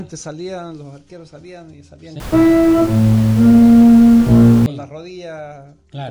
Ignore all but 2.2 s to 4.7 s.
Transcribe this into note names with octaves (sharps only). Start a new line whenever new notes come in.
E4
A2
A#3
A#1